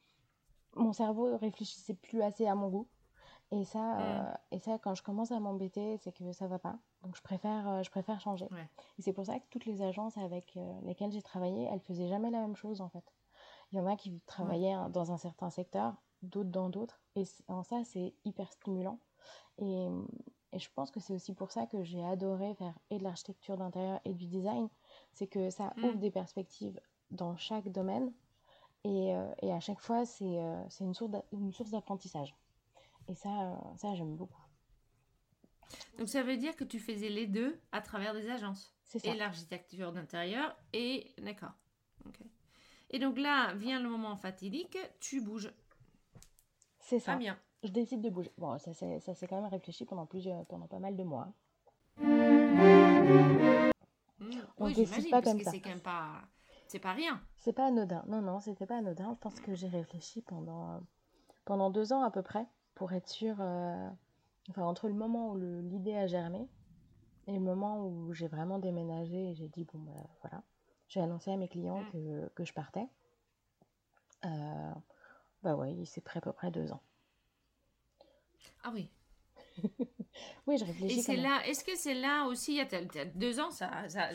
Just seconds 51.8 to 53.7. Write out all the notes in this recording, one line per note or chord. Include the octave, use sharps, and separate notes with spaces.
A#3 D4
F#3 D4 F4 G4
D3 C#4 F#4 G4
B3 D#4 A#4 C5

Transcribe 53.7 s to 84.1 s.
Mmh. On oui, décide pas comme ça. C'est quand même pas, c'est pas rien. C'est pas anodin. Non, non, c'était pas anodin. Je pense que j'ai réfléchi pendant, pendant deux ans à peu près pour être sûre. Euh, enfin, entre le moment où l'idée a germé et le moment où j'ai vraiment déménagé et j'ai dit bon bah voilà, j'ai annoncé à mes clients mmh. que, que je partais. Euh, bah ouais, il s'est pris à peu près deux ans. Ah oui. oui, je réfléchis. Et c'est là, est-ce que c'est là aussi, il y a deux ans, ça, ça